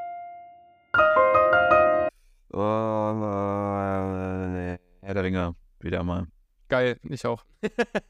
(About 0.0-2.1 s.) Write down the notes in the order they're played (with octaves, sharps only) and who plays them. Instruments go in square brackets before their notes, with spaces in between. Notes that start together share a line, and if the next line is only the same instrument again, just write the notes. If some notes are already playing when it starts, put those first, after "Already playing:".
Already playing: [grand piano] F5
F6
D#5 D#6
C5 C6
D#5 D#6
F5 F6
D#5 D#6